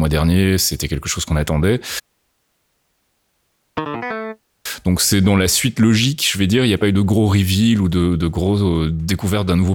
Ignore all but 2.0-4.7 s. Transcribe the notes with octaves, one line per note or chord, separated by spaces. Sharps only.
D#3
D3
A#2
B3
A3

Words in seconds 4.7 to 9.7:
Donc c'est dans la suite logique, je vais dire. Il n'y a pas eu de gros reveal ou de, gros euh, découvertes d'un nouveau